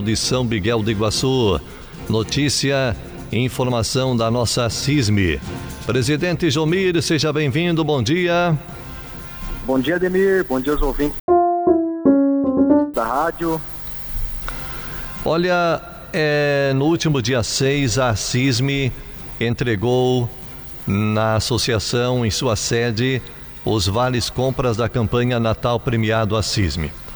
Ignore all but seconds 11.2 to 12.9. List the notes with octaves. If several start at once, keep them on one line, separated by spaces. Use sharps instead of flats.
F4
E4
C#4
C4
C#4
D4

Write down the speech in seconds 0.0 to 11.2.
de São Miguel do Iguaçu. Notícia Informação da nossa CISME. Presidente Jomir, seja bem-vindo, bom dia. Bom dia, Ademir, bom dia aos ouvintes